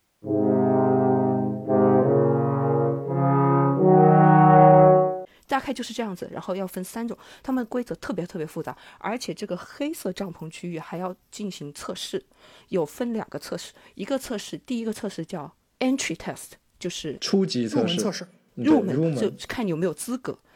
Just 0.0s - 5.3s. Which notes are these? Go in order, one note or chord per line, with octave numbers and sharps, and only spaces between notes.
G#2 C3
G#2 C3
A#2 C#3
C#3 F3
D#3 F#3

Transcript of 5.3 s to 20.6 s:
大概就是这样子。然后要分三种，他们规则特别特别复杂，而且这个黑色帐篷区域还要进行测试，有分两个测试，一个测试，第一个测试叫。Entry test 就是初级测试，入门就看你有没有资格。